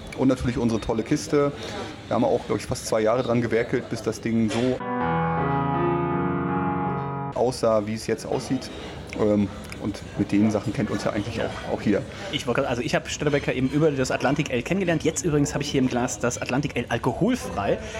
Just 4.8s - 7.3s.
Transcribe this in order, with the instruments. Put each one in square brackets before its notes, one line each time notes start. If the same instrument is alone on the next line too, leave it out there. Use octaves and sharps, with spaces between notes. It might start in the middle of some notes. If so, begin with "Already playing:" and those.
Already playing: [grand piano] B2 G3 B3
E2
C#3
F3
F#2
F#2
C#3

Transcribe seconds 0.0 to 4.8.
Und natürlich unsere tolle Kiste. Da haben wir auch, glaube ich, fast zwei Jahre dran gewerkelt, bis das Ding so